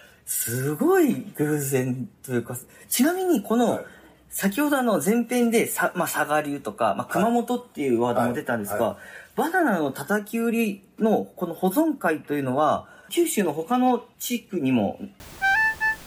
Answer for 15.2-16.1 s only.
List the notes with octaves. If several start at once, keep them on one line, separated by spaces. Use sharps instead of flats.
G5
A5
A5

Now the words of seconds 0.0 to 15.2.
すごい偶然というか、ちなみにこの、はい。先ほどあの前編でさ、まあ、佐賀流とか、まあ、熊本っていうワードも出たんですが、はい。バナナの叩き売りのこの保存会というのは、九州の他の地域にも